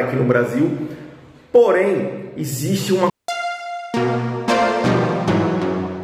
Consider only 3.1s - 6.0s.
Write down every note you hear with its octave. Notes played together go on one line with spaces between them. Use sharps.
F5
B2 A#3
A3 A#3 F4 C5 D5
B2 D#3 F3 G3
G#2 E3 F#3
F#2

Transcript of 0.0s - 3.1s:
aqui no Brasil. Porém, existe uma